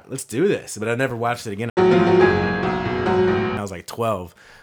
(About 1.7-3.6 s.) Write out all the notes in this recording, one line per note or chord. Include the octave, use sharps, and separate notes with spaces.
A1 F#3 F#4
F3 F4
G#2
F#3 F#4
F#1 G#3 G#4
F#1
B1
B2
G#2 F#3 F#4
A1